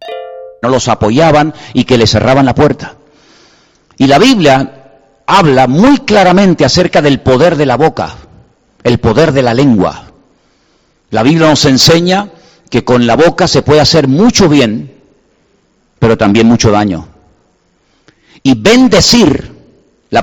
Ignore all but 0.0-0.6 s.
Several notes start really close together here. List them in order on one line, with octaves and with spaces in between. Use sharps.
E5 F5 A4 C5